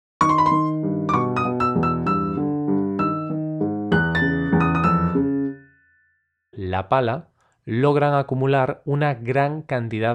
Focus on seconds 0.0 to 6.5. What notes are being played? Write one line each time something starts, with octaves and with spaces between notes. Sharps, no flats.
D#3 C#6
C6
B5
C6
D#3
G2
D6
B2 C#6
D#6
B2
E6
E2
E6
G2 E6
D3
G2
D#3 E6
D#3
G#2
E2 F#6
A6
C#3
E2
D#6
D#6
F2 E6
C#3